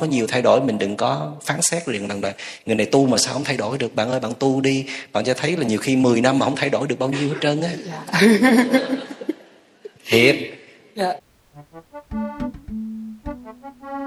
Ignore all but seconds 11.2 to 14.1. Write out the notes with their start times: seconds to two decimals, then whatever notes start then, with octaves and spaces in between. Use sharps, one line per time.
11.54 D3
11.73 E3
11.93 D4
12.11 A3 D4
12.40 B3
12.54 C#4
12.68 A3
13.26 B3 D4
13.45 A3
13.63 C#4
13.82 C#4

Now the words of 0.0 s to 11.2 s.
có nhiều thay đổi mình đừng có phán xét liền rằng là người này tu mà sao không thay đổi được bạn ơi bạn tu đi bạn cho thấy là nhiều khi 10 năm mà không thay đổi được bao nhiêu hết trơn á yeah. thiệt yeah.